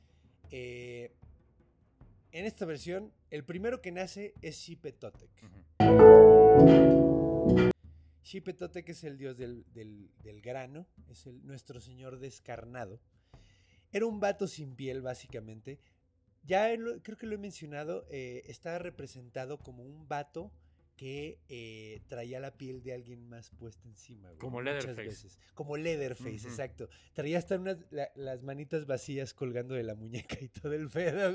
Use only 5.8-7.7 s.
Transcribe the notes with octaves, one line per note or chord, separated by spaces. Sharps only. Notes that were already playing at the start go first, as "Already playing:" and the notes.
Already playing: A1 A2 E3 F#5
B4
A4
C#5
D2 C#3 E3
B1 B2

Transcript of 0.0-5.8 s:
Eh, en esta versión, el primero que nace es Xipetotec.